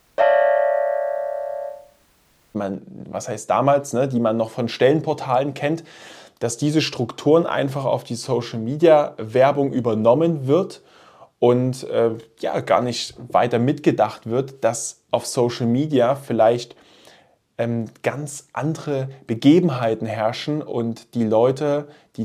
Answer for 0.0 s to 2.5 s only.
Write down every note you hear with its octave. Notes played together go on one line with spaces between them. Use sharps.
C#5 D5 E5 F5 A5